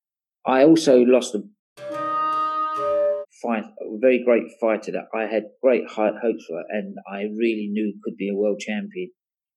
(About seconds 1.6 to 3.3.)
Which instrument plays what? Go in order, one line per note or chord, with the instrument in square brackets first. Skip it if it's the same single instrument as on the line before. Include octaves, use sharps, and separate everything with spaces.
[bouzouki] E3 F#3 G3
[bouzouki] D#3 B3 [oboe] D#4
[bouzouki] A#4
A2 G#3 D5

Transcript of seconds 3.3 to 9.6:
fight, a very great fighter that I had great high hopes for, and I really knew could be a world champion.